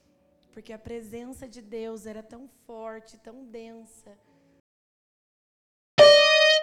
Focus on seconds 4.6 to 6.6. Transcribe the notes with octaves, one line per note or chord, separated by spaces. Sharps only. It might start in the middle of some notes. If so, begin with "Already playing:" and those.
D5 D#5